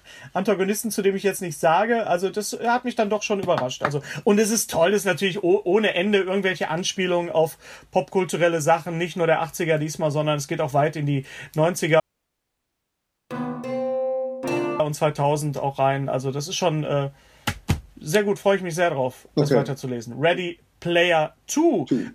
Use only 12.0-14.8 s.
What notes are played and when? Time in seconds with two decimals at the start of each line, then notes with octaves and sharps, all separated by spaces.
13.31 D#2 B3
13.64 C4
14.43 D2 C4 D4 F4 A#4